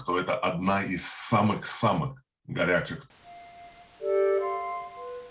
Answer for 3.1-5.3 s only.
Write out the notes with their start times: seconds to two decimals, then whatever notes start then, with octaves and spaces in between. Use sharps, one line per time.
3.21 F5
4.01 G4 A4 D5
4.39 F5 C6
4.95 B4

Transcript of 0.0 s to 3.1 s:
то это одна из самых-самых горячих